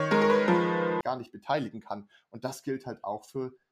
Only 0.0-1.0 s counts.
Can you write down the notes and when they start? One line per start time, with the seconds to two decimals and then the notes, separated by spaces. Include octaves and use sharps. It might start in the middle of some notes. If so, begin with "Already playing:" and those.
Already playing: D#3 C#5
0.11 G#3 A#4
0.21 A#4
0.30 B4
0.48 F3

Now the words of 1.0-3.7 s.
gar nicht beteiligen kann. Und das gilt halt auch für